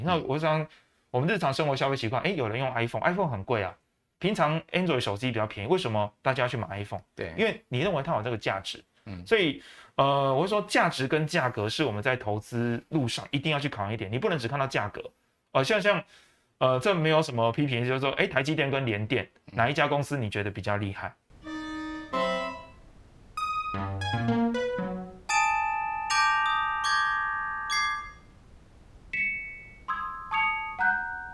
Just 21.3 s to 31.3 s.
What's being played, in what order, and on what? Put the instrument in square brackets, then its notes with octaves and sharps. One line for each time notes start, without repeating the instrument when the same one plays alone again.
[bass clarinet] D#4 [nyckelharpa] D5
[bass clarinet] F#3 [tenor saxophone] C4 [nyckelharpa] E5 B5
[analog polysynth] D#6
G2
G#5
A#2
A#3
B4
F#3
[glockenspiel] G#5 A5 D#6 A6 D7 E7
A5 D6 G6 A#6 D7 F7
D#6
C#6 D6 G6 G#6 A#6
D6 G#6 C7
[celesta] B6 C#7 E7
C6 D#6 E6 G#6
A5 C#6 D#6 G#6 C#7 F7
F#5 A#5 F#6 G6